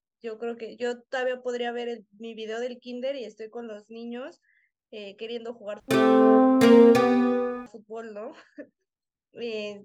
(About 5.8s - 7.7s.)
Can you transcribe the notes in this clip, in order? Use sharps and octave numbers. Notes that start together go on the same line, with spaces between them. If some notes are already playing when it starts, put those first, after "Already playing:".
A3 C4 G4
A#3 A#4
B3 G4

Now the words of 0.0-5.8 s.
yo creo que yo todavía podría ver mi video del kinder y estoy con los niños eh, queriendo jugar